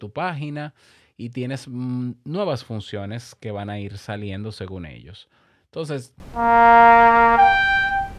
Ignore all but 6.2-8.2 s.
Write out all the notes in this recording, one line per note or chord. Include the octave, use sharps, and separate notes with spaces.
A#3
G5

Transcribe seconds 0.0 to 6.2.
tu página y tienes mm, nuevas funciones que van a ir saliendo según ellos. Entonces,